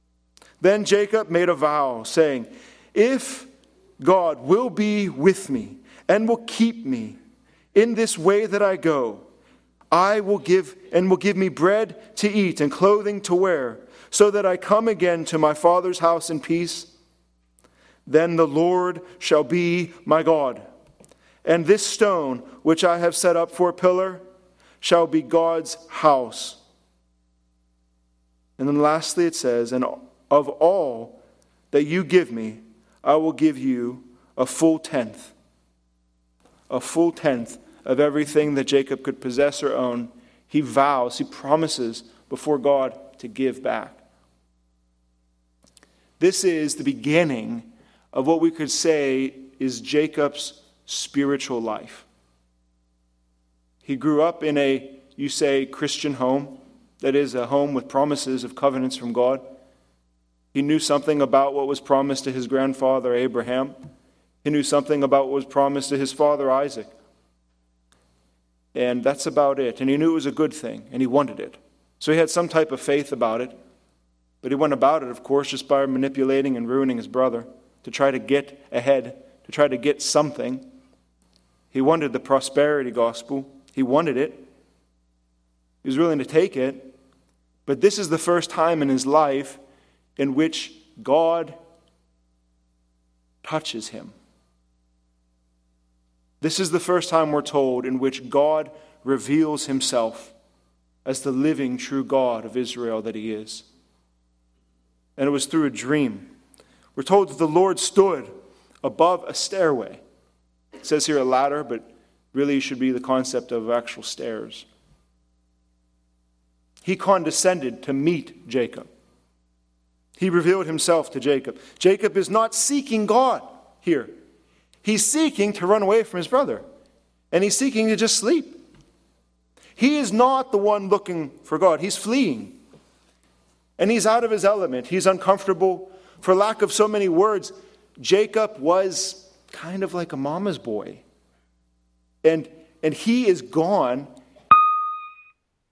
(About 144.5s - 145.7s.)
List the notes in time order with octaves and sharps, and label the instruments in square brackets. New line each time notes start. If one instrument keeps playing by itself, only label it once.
[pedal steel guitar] D#6